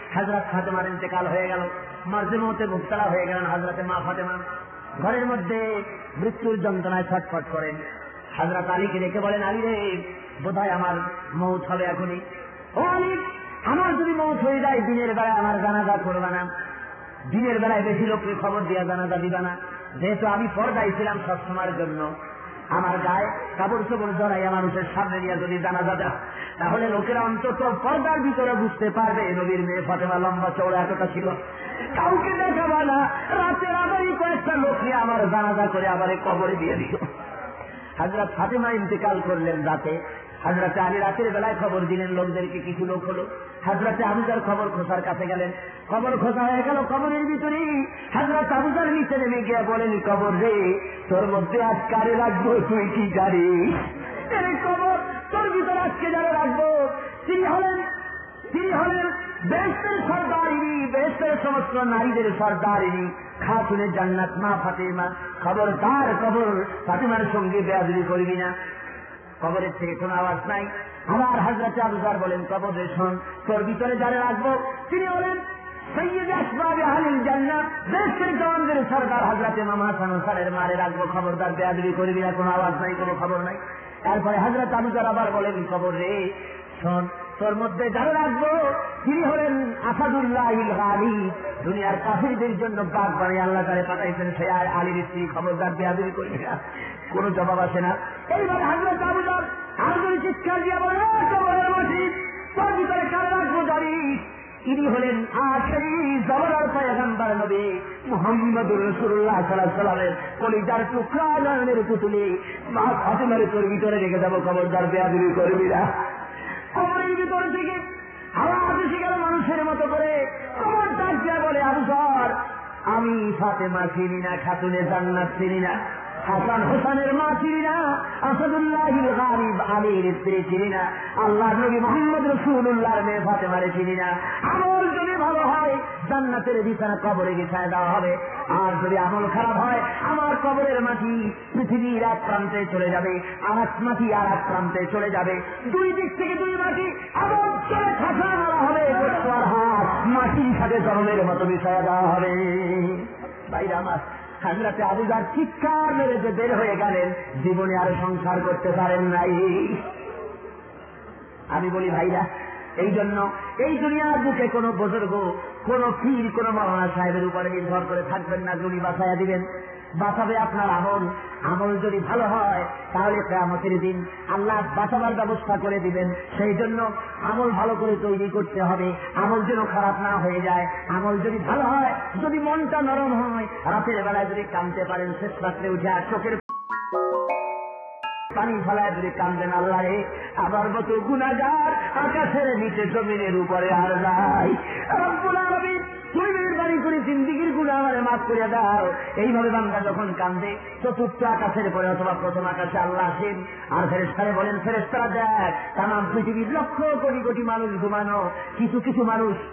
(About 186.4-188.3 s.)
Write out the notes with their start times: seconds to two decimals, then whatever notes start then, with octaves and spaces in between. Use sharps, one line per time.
186.49 C#6
186.70 B5 C#6 F6 G#6 A#6
186.92 F#4 C5 D5 E5 G#5 D#6
187.11 C5 A#5 C6
187.28 D5 D#5 F5 A5 C#7 D#7
188.03 A5 E6 G#6 D#7 F7